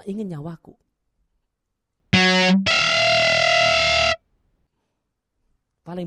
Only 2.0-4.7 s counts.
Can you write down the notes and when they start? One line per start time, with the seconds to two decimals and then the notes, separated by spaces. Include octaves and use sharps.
2.14 F#3
2.67 E5 F5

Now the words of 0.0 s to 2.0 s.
ingin nyawaku.